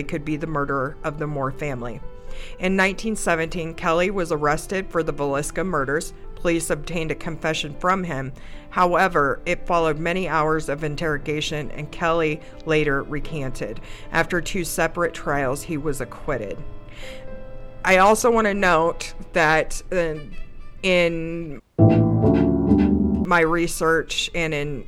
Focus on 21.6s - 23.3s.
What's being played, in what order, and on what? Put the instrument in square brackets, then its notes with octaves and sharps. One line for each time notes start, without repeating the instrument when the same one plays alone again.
[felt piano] A#1 A2 E3
D2 C#3 F3 A3 C#4
E1 D2 D3 G3